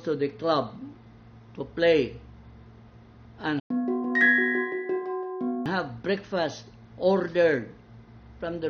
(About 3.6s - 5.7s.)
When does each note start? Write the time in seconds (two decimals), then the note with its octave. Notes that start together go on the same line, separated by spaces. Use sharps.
3.70 B3
3.88 F#4
4.04 B3
4.15 A#6
4.21 B3 G#6 B6
4.38 F#4
4.55 F#4
4.72 F#4
4.89 F#4
5.06 F#4
5.23 F#4
5.41 B3